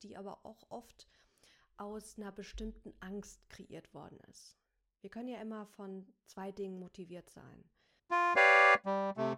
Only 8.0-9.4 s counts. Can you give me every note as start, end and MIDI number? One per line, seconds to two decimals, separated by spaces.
8.11 8.34 65
8.36 8.74 67
8.36 8.74 71
8.36 8.74 73
8.36 8.74 74
8.36 8.74 77
8.86 9.10 55
9.17 9.33 48
9.17 9.33 57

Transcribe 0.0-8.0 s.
die aber auch oft aus einer bestimmten Angst kreiert worden ist. Wir können ja immer von zwei Dingen motiviert sein.